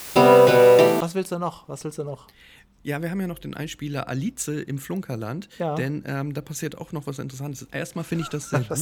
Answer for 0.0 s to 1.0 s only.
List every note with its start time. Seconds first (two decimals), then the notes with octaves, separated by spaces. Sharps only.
0.16 C3 G3 B3
0.47 B2 G3 B3 B4
0.79 E3 A3 G4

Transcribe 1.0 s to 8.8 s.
Was willst du noch? Was willst du noch? Ja, wir haben ja noch den Einspieler Alice im Flunkerland, Ja. denn ähm, da passiert auch noch was Interessantes. Erstmal finde ich das sehr Das